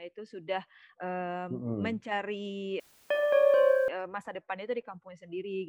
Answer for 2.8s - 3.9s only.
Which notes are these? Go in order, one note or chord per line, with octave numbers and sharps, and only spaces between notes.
D5
C#5
C5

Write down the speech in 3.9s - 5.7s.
uh, masa depan itu di kampungnya sendiri